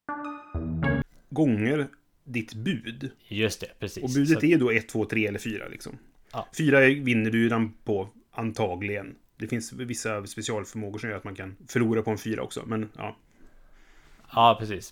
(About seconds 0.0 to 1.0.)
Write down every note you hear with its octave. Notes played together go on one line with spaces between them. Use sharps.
D4
D#6
E2
D2 C#3 A#3 C#4 C#5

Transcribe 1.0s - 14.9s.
gånger ditt bud. Just det, precis. Och budet Så- är då 1, 2, 3 eller 4 liksom. Ja. Fyra är- vinner du den på antagligen. Det finns vissa specialförmågor som gör att man kan förlora på en fyra också. Men ja. Ja, precis.